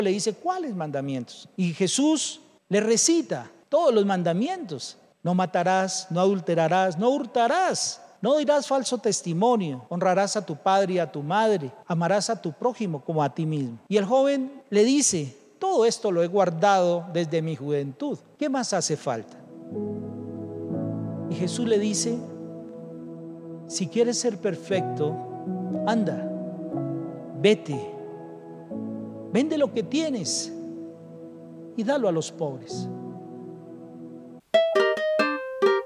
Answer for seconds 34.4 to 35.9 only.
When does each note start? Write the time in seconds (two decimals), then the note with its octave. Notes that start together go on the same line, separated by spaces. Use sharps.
34.54 E5
34.75 G4 A#4 D#5
34.97 D#5
35.19 D4 C5
35.62 G4 A#4